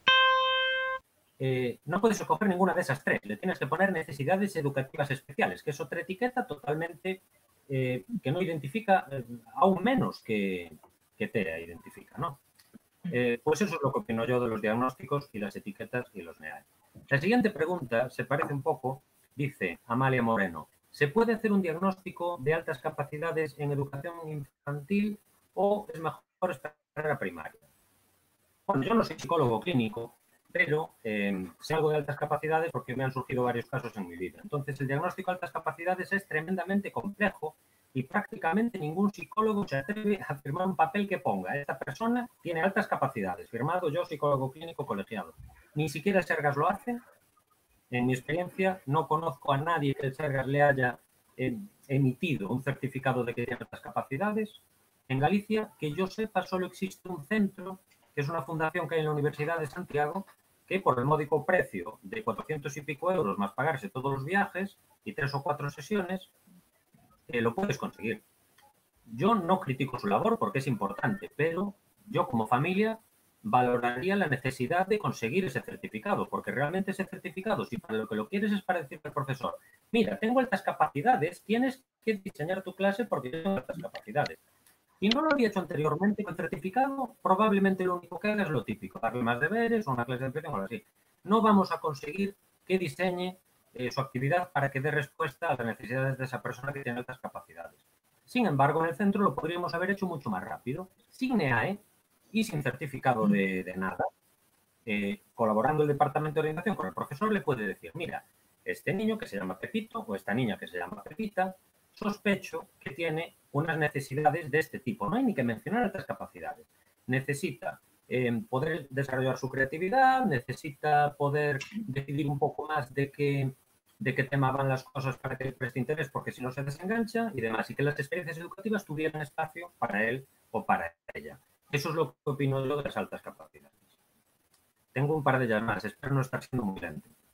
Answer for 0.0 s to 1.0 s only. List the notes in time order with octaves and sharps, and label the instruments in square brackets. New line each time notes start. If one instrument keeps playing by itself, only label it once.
[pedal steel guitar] C5